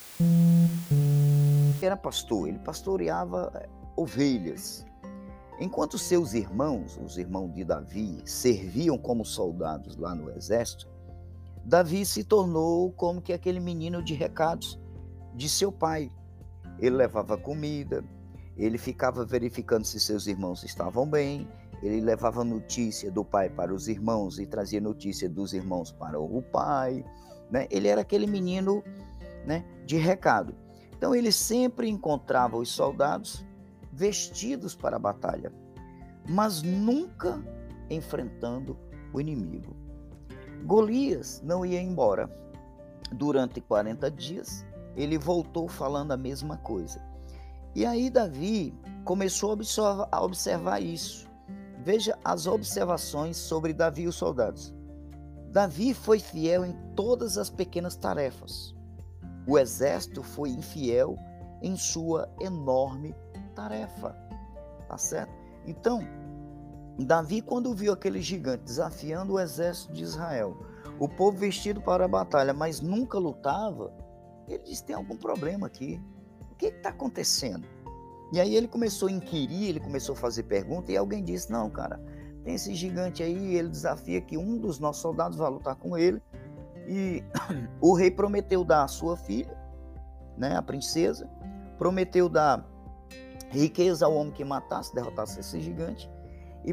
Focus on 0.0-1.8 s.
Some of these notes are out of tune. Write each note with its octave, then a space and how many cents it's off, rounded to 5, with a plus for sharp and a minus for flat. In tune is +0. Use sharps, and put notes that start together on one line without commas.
E3 +45
D3 -30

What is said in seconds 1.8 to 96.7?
era pastor, ele pastoreava eh, ovelhas. Enquanto seus irmãos, os irmãos de Davi, serviam como soldados lá no exército, Davi se tornou como que aquele menino de recados de seu pai. Ele levava comida, ele ficava verificando se seus irmãos estavam bem, ele levava notícia do pai para os irmãos e trazia notícia dos irmãos para o pai. Né? Ele era aquele menino né, de recado. Então ele sempre encontrava os soldados vestidos para a batalha, mas nunca enfrentando o inimigo. Golias não ia embora. Durante 40 dias, ele voltou falando a mesma coisa. E aí Davi começou a observar, a observar isso. Veja as observações sobre Davi e os soldados. Davi foi fiel em todas as pequenas tarefas. O exército foi infiel em sua enorme tarefa. Tá certo? Então, Davi, quando viu aquele gigante desafiando o exército de Israel, o povo vestido para a batalha, mas nunca lutava, ele disse: tem algum problema aqui. O que está acontecendo? E aí ele começou a inquirir, ele começou a fazer perguntas, e alguém disse: não, cara, tem esse gigante aí, ele desafia que um dos nossos soldados vá lutar com ele. E o rei prometeu dar a sua filha, né, a princesa, prometeu dar riqueza ao homem que matasse, derrotasse esse gigante, e